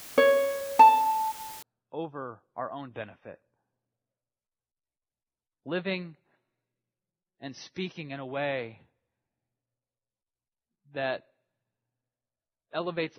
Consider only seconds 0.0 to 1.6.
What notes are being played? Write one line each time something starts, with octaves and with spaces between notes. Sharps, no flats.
C#5
A5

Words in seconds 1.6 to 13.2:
over our own benefit. Living and speaking in a way that elevates